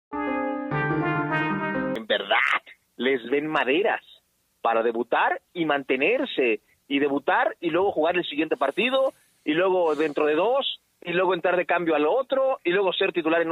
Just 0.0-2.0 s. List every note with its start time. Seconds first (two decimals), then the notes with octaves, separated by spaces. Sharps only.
0.12 D4 G#4
0.27 C4
0.71 D3 G4
0.82 D3
0.90 D#3
1.01 D#3 F4
1.15 D3
1.30 D#3 D#4
1.40 D#3
1.50 G3
1.59 D#4
1.75 C4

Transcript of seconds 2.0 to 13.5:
en verdad les ven maderas para debutar y mantenerse y debutar y luego jugar el siguiente partido y luego dentro de dos y luego entrar de cambio al otro y luego ser titular en